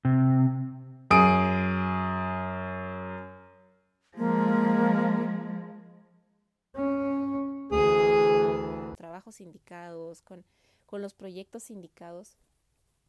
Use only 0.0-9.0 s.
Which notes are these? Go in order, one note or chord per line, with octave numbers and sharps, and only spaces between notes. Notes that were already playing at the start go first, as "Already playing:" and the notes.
C3
F#2 G#4 D#6 D7
F3 G#3 A#3
C#4
D2 E3 G#4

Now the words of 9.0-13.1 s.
trabajos indicados, con, con los proyectos indicados.